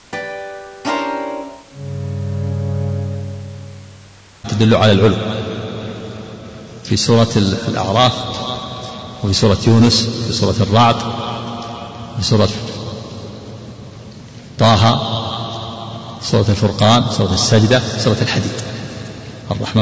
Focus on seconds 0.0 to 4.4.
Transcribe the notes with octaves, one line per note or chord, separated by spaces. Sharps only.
G4 B4 D5
C#4 D4 E4 G4 A#4 C5
G2 C#3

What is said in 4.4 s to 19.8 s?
تدل على العلو. في سورة الأعراف وفي سورة يونس في سورة الرعد في سورة طه سورة الفرقان سورة السجدة سورة الحديد. الرحمن